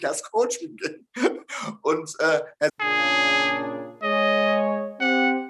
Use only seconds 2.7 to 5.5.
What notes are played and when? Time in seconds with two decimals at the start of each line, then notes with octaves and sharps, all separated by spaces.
2.81 A#2 C#3 D4 G#4
4.03 G#3 C#5 D#5
5.01 C4 G4 F#5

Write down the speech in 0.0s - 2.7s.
das Coaching ging. Und äh, Herr